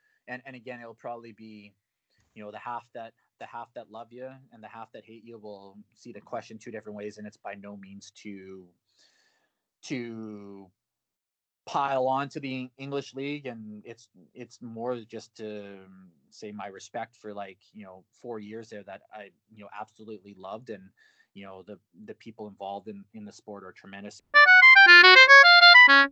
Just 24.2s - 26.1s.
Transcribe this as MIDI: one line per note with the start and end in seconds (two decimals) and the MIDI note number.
24.35 24.43 74
24.47 24.61 78
24.62 24.75 84
24.76 24.84 79
24.87 25.00 65
25.03 25.13 66
25.16 25.24 72
25.29 25.44 73
25.44 25.60 77
25.61 25.71 77
25.75 25.86 83
25.88 26.02 61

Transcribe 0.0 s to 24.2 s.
and and again, it'll probably be, you know, the half that the half that love you and the half that hate you will see the question two different ways, and it's by no means to, to pile on to the English league, and it's it's more just to um, say my respect for like you know four years there that I you know absolutely loved and you know the the people involved in in the sport are tremendous